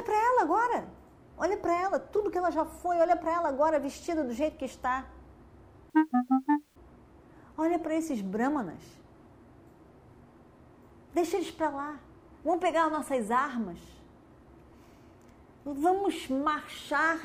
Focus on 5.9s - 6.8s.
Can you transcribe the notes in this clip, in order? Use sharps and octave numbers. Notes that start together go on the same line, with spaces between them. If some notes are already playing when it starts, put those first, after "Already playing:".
D#4
B3
C4
D4